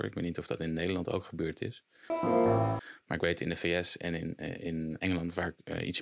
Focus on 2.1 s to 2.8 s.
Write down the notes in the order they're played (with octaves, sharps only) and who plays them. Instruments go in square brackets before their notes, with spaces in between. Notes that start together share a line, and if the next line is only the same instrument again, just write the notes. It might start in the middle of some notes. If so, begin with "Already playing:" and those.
Already playing: [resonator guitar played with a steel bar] E4
[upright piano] F3 A#3
A1